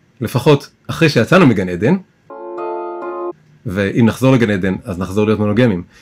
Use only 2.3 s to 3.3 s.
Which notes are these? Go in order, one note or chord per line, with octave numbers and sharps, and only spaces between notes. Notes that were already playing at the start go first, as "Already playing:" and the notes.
Already playing: A3 C#4 F4
A3 D#5 F5
C#4 F4